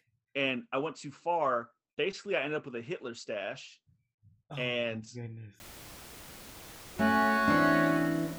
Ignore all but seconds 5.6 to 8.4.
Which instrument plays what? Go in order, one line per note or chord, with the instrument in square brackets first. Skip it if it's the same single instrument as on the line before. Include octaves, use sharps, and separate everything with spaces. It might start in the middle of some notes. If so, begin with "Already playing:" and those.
[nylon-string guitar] A3 [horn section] C#4 [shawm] F#4
[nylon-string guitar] E3 C4 D4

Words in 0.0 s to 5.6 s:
And I went too far. Basically, I ended up with a Hitler stash. Oh, and goodness.